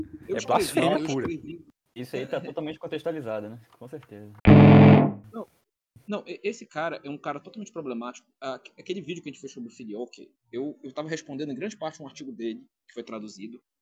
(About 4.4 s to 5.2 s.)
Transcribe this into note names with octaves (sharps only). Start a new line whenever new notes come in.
G#2 D3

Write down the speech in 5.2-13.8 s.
Não, não, esse cara é um cara totalmente problemático. Aquele vídeo que a gente fez sobre o Filioque, eu, eu tava respondendo em grande parte um artigo dele, que foi traduzido,